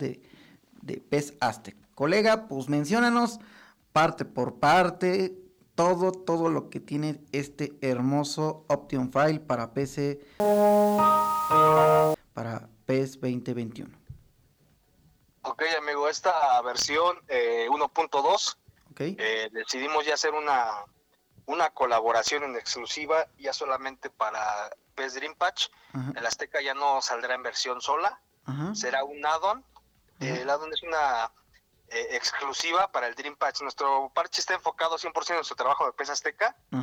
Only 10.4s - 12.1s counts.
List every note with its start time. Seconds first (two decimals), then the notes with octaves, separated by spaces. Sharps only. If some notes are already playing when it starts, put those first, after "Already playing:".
Already playing: G#3 G#5
10.98 A#5 D#6
11.51 D#3 A#5 D#6
11.67 C#6
11.77 F5 A#5